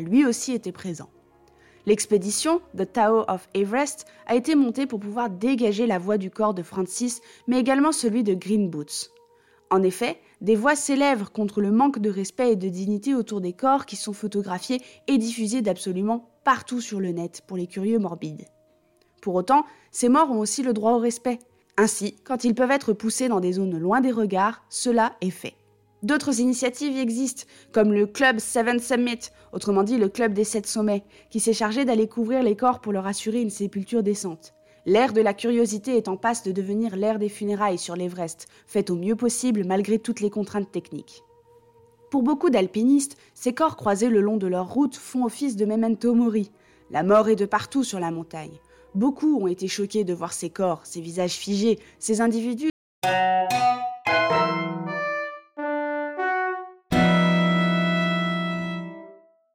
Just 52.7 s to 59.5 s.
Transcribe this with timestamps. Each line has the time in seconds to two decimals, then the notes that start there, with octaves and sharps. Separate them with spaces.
53.03 F#3
53.50 B3
54.07 E4 B4 F5 G#5 C6
54.30 E3 F#3 A#4 E5 E6
54.88 D5
55.58 D4
56.18 F#4
56.92 F3 G3 B3 D#4 E4 E5